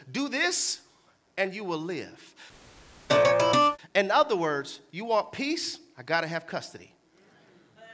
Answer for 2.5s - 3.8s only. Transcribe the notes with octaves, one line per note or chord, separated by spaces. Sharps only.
A#2 F3 A3 D4
C#4
E4
D4